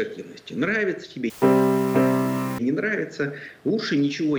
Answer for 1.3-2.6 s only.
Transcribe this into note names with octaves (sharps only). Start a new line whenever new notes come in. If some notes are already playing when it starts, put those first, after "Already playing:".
C3 G3 C4
C3 G3 C4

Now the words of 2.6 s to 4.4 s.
не нравится, лучше ничего